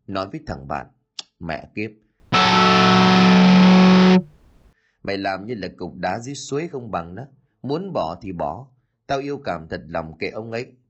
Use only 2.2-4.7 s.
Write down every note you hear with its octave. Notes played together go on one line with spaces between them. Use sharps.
F#3 A4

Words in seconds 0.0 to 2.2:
nói với thằng bạn, mẹ kiếp,